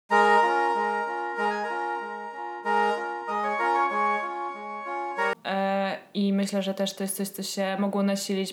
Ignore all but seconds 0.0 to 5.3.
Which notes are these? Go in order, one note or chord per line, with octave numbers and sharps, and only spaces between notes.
G#3 A#4 A#5
C#4 F4
G#3
C#4 F4
G#3 A#5
G#5
A#4 A#5
C#4 F4
G#3
C#4 F4
G#3 A#4 A#5
C#4 F4
G#3 D#5 D#6
C#5 C#6
C#4 F4 A#4 A#5
C#5 C#6
G#3 C#5 C#6
C#4 F4
G#3
C#4 F4
G3 A#4 A#5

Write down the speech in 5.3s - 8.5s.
e, i myślę, że też to jest coś, co się mogło nasilić